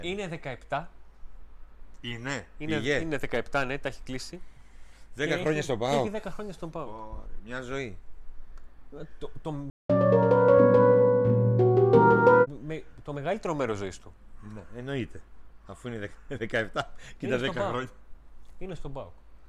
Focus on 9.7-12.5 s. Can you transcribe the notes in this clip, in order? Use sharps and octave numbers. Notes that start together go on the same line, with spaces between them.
A#2 F#3 C#4 D5
C#5
A#4
A#4
B4
C#5
A#2 G3 B3 D4
B4
A#2 G3 A#3
F#4
G4
E3 G3 A#3 C#4 A#4
A#4
B4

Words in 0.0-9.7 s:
Ναι. Είναι 17. Είναι. Είναι, Πήγε. είναι 17, ναι, τα έχει κλείσει. 10 Και χρόνια έχει- στον και Πάο. Έχει 10 χρόνια στον Πάουκ. Μια ζωή. Το, το,